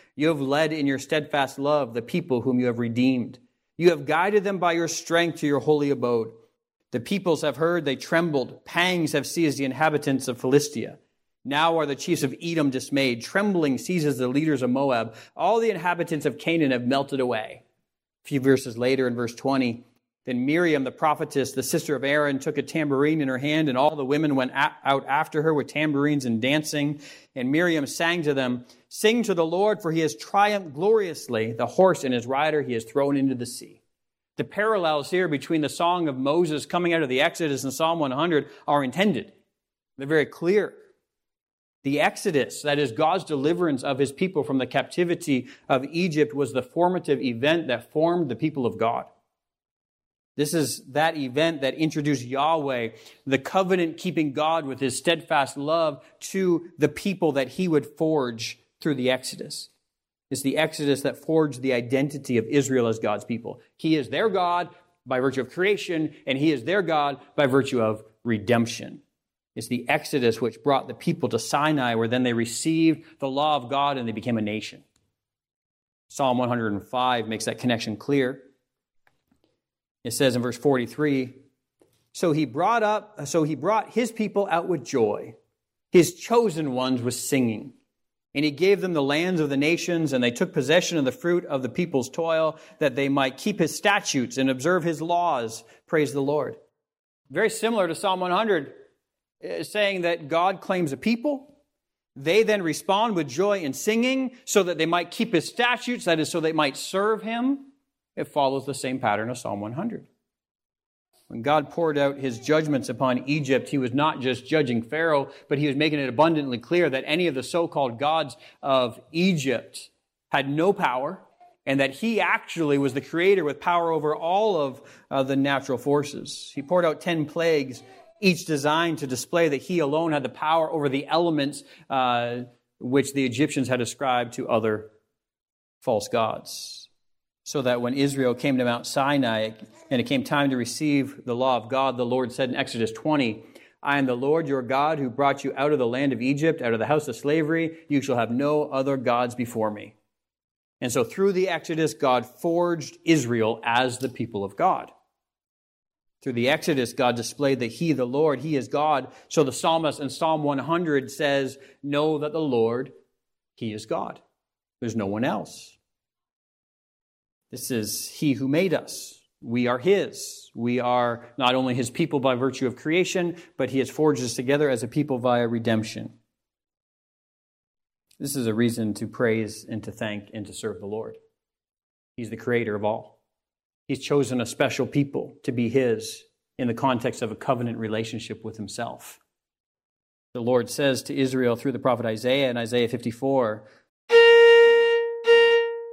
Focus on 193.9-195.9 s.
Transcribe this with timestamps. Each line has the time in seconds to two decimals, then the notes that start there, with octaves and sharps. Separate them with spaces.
194.09 A#4
195.25 A#4